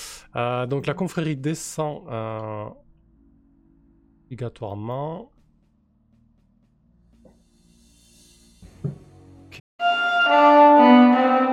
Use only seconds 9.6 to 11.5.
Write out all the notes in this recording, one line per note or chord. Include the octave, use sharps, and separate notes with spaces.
F5
D4
B3
C4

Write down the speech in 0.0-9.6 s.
Euh, donc la confrérie descend euh, obligatoirement. Ok,